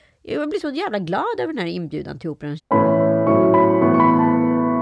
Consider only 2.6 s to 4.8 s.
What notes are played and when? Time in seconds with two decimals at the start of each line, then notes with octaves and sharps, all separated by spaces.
2.71 A2 E3 A3 C#4 B5
3.26 A2 F#3 C#4 C#6
3.54 B5
3.81 A2 E3 B3 C#6
3.94 C#6
4.00 B5
4.19 A5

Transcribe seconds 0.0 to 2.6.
jag blir så jävla glad över den här inbjudan till Operan.